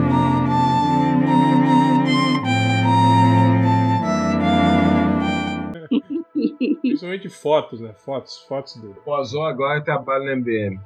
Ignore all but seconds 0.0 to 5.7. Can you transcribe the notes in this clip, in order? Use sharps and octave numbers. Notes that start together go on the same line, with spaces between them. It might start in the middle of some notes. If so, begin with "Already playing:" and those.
Already playing: F2 C3 F3 A#3 D4
A#5
A5
D3 F3 C4
A#5
A#5
C6
A2 F3 C4 G5
A#5
A5
F2 E3 G3 A#3 D4 E5
F5
G5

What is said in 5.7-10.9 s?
Principalmente fotos, né? Fotos, fotos do O Ozon agora trabalha no MDM.